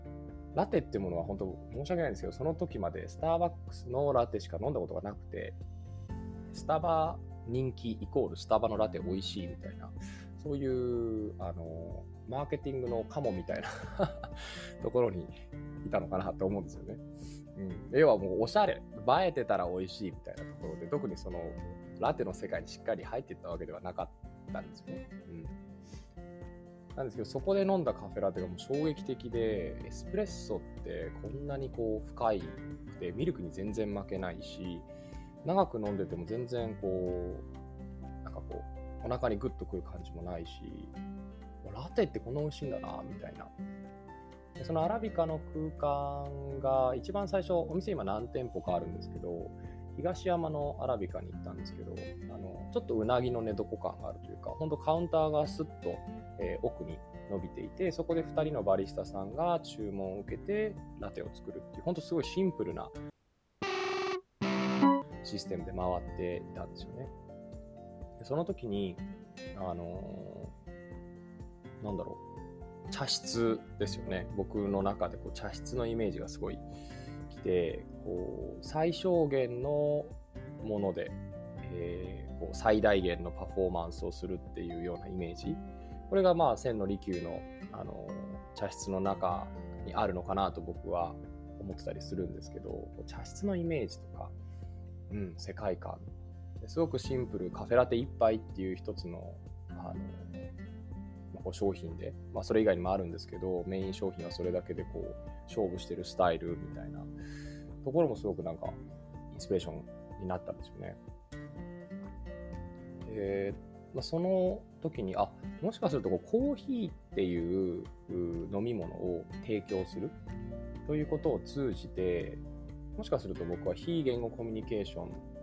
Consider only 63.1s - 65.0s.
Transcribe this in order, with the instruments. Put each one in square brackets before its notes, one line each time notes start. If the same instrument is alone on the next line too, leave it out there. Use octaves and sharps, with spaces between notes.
[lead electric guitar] F#4 G4
G3 E4
[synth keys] C#4 B5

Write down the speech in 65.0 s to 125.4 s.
システムで回っていたんですよね。でその時に、あのなんだろう、茶室ですよね。僕の中でこう茶室のイメージがすごい来て、こう最小限のもので、えー、こう最大限のパフォーマンスをするっていうようなイメージ。これがまあ千利休のあの茶室の中にあるのかなと僕は思ってたりするんですけど、茶室のイメージとか、うん、世界観、すごくシンプル、カフェラテ1杯っていう一つの あのこう商品で、まあ、それ以外にもあるんですけど、メイン商品はそれだけでこう勝負してるスタイルみたいなところもすごくなんかインスピレーションになったんですよね。えー、まあ、その時に、あ、もしかするとこうコーヒーっていう飲み物を提供するということを通じて、もしかすると僕は非言語コミュニケーション